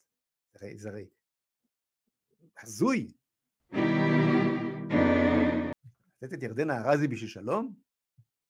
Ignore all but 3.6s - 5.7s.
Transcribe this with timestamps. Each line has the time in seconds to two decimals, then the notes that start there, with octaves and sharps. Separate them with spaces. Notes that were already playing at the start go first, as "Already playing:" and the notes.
3.72 B2 D#3 F#3 G3 E4 G4
4.90 F2 C#3 B3 D4 D#4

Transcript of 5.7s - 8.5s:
לתת את ירדנה ארזי בשביל שלום,